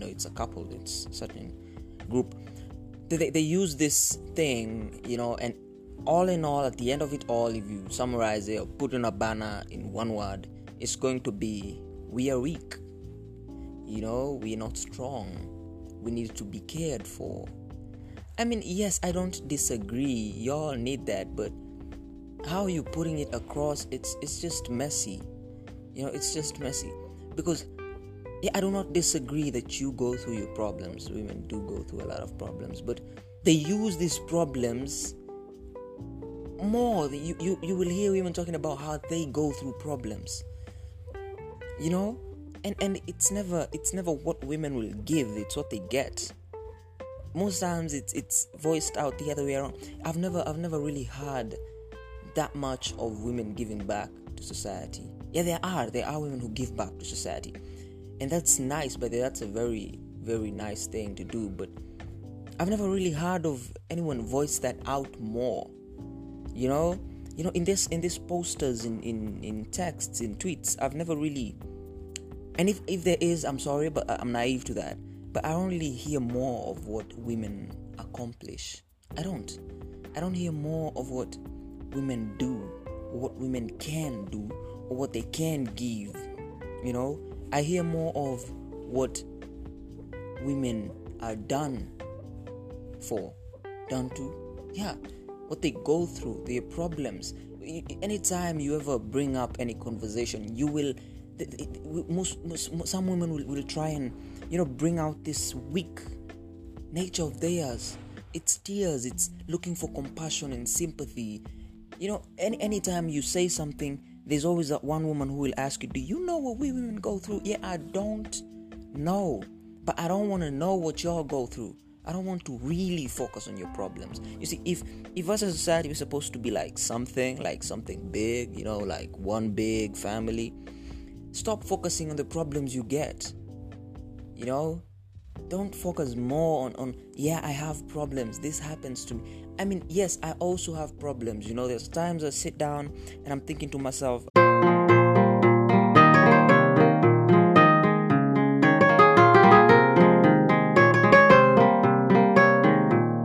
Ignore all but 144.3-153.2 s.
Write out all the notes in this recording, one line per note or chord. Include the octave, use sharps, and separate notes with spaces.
A#2 C5
F3 G#3
A#2 C5
G3 A#3
A#2
G3 A#3
D#3 D#5
C#5
G3 A#3
C5
C3 C#5
D#3 A#3
A#2
F3 G#3
D#3 D#5
G#3
C#3
G#3
D#3 C#5
C#5
A#3
G#4
A#2 F4
G4
G3 A#3
G#4
C3 A#4
F3 G#3
D#3
G#3
A#2 C#5
C#5
G#3
C#5
C3 C5
G3 A#3
C3
G3 A#3
C3 C#5
D#3 G#3
A#2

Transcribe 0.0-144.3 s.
know it's a couple. It's a certain group. They, they, they use this thing, you know, and all in all, at the end of it all, if you summarize it or put in a banner in one word, it's going to be we are weak you know, we're not strong. We need to be cared for. I mean, yes, I don't disagree. Y'all need that, but how you putting it across? It's it's just messy. You know, it's just messy. Because yeah, I do not disagree that you go through your problems. Women do go through a lot of problems, but they use these problems more. You, you, you will hear women talking about how they go through problems. You know? and and it's never it's never what women will give it's what they get most times it's it's voiced out the other way around i've never i've never really heard that much of women giving back to society yeah there are there are women who give back to society and that's nice but that's a very very nice thing to do but i've never really heard of anyone voice that out more you know you know in this in these posters in in in texts in tweets i've never really and if, if there is, I'm sorry, but I'm naive to that. But I really hear more of what women accomplish. I don't. I don't hear more of what women do, what women can do, or what they can give. You know, I hear more of what women are done for, done to. Yeah, what they go through, their problems. Anytime you ever bring up any conversation, you will most, most, some women will, will try and you know bring out this weak nature of theirs it's tears it's looking for compassion and sympathy you know any anytime you say something there's always that one woman who will ask you do you know what we women go through? Yeah i don't know but i don't want to know what y'all go through. I don't want to really focus on your problems. You see if if us as a society we're supposed to be like something like something big you know like one big family Stop focusing on the problems you get. You know, don't focus more on, on yeah, I have problems. This happens to me. I mean, yes, I also have problems. You know, there's times I sit down and I'm thinking to myself,